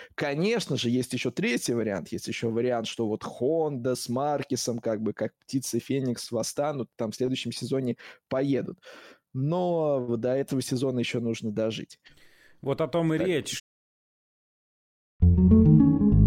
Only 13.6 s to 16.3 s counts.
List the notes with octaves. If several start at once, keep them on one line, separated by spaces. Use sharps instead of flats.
F2
F#3
A3
D#3
C#4
G#3
G#1